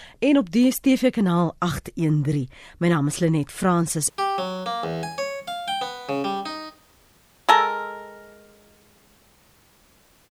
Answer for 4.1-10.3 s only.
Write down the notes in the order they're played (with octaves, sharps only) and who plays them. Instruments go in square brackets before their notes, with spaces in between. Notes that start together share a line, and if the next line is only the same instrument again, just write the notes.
[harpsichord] G4
F#3
A#3
E2
G#5
C#5
F5
G5
B3
C#3
G3
D#4
[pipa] G#3 A4 A#4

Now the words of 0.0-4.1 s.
en op DStv kanaal 813. My naam is Lenet Fransis.